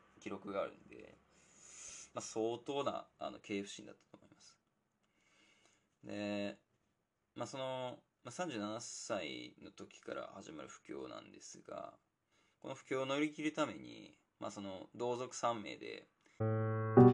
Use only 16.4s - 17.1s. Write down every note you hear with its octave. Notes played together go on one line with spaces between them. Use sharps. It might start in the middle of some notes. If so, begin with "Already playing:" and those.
Already playing: A2
B2 G3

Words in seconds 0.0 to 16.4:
記録があるんで、まあ、相当なあの経営不振だったと思います。で、まあ、その、まあ、37歳の時から始まる不況なんですが、この不況を乗り切るために、まあ、その同族3名で、